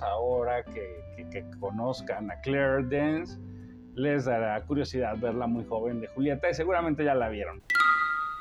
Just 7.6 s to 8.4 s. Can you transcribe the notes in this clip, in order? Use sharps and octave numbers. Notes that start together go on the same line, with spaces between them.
B6
F6
D#6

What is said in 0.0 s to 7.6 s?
ahora que, conozcan a Claire Dance les dará curiosidad verla muy joven de Julieta y seguramente ya la vieron